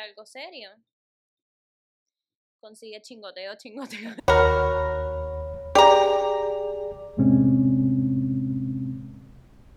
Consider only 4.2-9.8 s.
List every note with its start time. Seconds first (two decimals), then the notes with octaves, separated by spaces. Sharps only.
4.28 D#2 F#4 A#4 C#5 B5
5.75 G4 G#4 D5 A#5 D6
7.17 E2 A2 C3 G#3 C4 C#4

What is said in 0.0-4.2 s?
algo serio, consigue chingoteo, chingoteo,